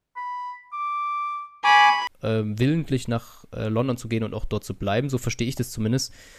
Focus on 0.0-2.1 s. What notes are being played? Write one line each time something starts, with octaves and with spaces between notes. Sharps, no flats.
B5
D6
G#5 B5 C#6 D6